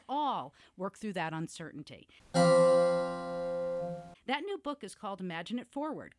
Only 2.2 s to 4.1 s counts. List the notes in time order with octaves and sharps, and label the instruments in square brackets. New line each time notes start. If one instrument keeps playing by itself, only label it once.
[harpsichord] F3 C4 F5 B5 D6